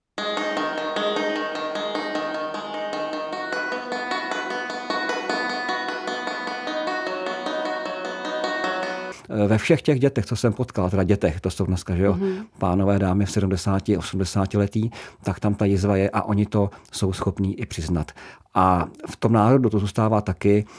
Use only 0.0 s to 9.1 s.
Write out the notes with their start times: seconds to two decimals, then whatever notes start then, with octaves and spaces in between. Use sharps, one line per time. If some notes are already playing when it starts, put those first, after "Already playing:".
0.18 G#3
0.37 D#4
0.57 D#3
0.78 D#3
0.96 G#3
1.16 D#4
1.36 D#3
1.55 D#3
1.75 G#3
1.95 D#4
2.15 D#3
2.34 D#3
2.54 G#3
2.74 D#4
2.93 D#3
3.13 D#3
3.33 F#4
3.52 B4
3.72 B3
3.92 B3
4.11 F#4
4.31 B4
4.50 B3
4.70 B3
4.90 F#4
5.09 B4
5.29 B3
5.49 B3
5.69 F#4
5.88 B4
6.07 B3
6.27 B3
6.47 B3
6.67 D#4
6.87 F#4
7.07 F#3
7.26 B3
7.46 D#4
7.65 F#4
7.85 F#3
8.05 B3
8.25 D#4
8.44 F#4
8.64 F#3
8.83 B3